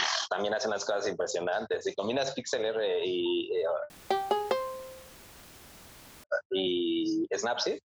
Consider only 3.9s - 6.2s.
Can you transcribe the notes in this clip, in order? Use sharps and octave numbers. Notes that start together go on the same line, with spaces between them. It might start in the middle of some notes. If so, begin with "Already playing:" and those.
G4
G#4
C5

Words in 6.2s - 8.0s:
y Snapseed,